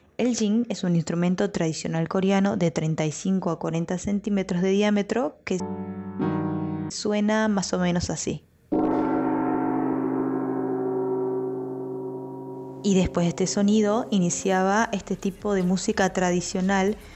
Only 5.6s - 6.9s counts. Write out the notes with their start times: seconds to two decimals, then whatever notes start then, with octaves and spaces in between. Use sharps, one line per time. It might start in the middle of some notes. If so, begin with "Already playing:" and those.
Already playing: G2 F#3 A4
6.19 G2 D#3 F#3